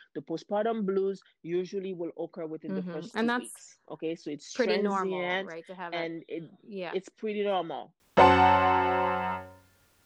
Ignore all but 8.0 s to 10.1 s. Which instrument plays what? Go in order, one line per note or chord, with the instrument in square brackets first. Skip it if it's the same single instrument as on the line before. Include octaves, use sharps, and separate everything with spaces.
[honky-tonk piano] F#2 C5 F#5 A5